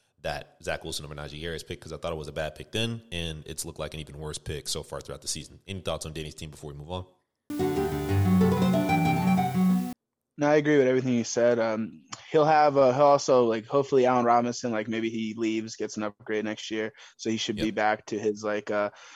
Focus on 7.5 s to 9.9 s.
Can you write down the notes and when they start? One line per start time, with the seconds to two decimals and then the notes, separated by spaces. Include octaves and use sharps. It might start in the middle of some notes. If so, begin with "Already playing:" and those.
Already playing: D4
7.59 D3 F#4
7.76 D2 G4
7.92 D3
8.09 G2
8.25 F#3
8.41 C3 A4
8.51 B4
8.57 F#3
8.62 C5
8.73 D4 E5
8.89 E3 G5
9.05 C3 G5
9.16 A5
9.22 F#3
9.27 G5
9.37 C3 F#5
9.54 F#3
9.70 B3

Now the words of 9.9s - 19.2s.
No, I agree with everything you said. Um, he'll have uh, he'll also like hopefully Allen Robinson like maybe he leaves gets an upgrade next year, so he should be back to his like uh,